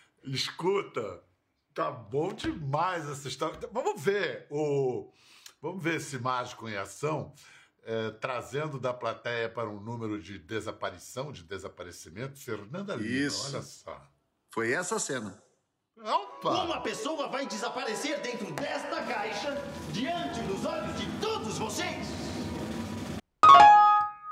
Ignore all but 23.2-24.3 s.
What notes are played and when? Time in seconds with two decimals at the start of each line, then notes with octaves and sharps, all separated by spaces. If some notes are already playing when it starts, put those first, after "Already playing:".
23.43 D#6
23.49 C#6
23.54 F5
23.60 G#5